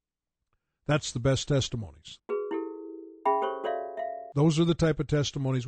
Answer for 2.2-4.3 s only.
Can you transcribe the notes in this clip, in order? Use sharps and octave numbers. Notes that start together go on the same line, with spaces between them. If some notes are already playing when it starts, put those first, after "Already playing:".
F#4 G#4 B4
E4 G4 A4
C#4 G#4 E5 G5 B5
G4 A4 C5 C#5 C#6
F#4 A4 C#5 D5 E5 F5
E5 F5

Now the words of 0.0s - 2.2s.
That's the best testimonies.